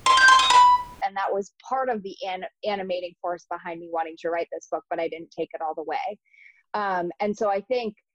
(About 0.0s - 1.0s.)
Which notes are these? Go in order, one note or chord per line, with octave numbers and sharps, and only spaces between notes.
C6
G6
C6
D#6
B5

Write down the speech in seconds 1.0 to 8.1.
And that was part of the an- animating force behind me wanting to write this book, but I didn't take it all the way. Um, and so I think